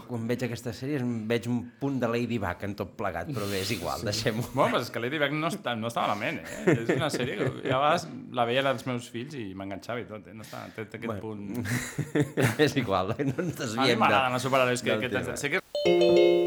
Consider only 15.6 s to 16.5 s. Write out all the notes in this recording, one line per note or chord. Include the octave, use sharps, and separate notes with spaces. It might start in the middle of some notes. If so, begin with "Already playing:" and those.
D5
F3 G#4 C5
B4 D5
F3
G#4 C5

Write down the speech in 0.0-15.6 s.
Quan veig aquesta sèrie veig un punt de Ladybug en tot plegat, però bé, és igual, sí. deixem-ho. Bueno, però és que Ladybug no està, no està malament, eh? És una sèrie que ja a vegades la veia als meus fills i m'enganxava i tot, eh? No està, té, té aquest Bueno. punt... és igual, no ens A mi desviem m'agraden de- els superherois, que, que sé que